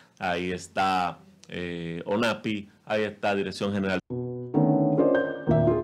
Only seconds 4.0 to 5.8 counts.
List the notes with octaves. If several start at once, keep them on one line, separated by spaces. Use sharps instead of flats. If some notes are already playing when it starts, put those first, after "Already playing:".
B2
D3 D#3 A3 B3 C#4
C#4 F4 A#4 C5 D5 D#5
G6
D#2 A#2 E5
F4 G#4